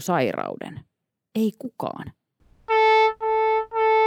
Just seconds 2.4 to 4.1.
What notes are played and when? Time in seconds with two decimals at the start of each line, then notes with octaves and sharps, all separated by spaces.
2.70 A4
3.22 A4
3.74 A4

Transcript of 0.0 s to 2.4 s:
sairauden? Ei kukaan.